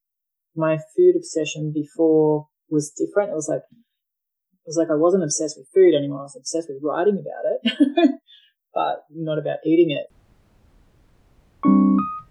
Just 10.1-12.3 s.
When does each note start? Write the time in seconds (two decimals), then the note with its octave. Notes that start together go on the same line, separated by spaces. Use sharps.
11.63 G3 C4 D4 C#6
11.99 D#6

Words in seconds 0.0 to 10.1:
my food obsession before was different. It was like, it was like I wasn't obsessed with food anymore. I was obsessed with writing about it, but not about eating it.